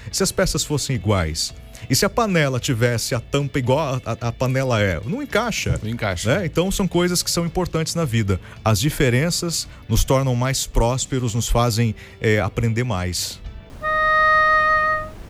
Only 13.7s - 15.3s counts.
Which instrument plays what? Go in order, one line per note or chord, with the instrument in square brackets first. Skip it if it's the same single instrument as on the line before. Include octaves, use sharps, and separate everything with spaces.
[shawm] D#5